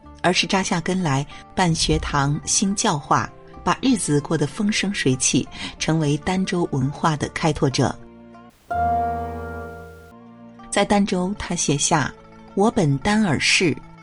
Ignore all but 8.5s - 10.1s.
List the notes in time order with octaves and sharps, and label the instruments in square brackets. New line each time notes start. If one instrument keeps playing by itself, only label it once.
[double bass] E2 A#3 [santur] F5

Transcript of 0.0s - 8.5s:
而是扎下根来办学堂、兴教化，把日子过得风生水起，成为儋州文化的开拓者。